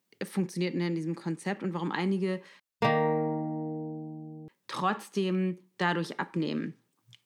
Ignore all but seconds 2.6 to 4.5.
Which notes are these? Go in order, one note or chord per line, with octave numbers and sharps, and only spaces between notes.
D#3 A#3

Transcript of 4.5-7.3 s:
trotzdem dadurch abnehmen.